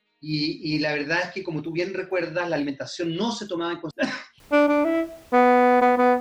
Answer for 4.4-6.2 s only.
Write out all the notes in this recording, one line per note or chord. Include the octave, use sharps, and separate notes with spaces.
D4
D4
E4
B3
B3
B3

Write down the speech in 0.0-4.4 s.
y, la verdad es que, como tú bien recuerdas, la alimentación no se tomaba en consideración,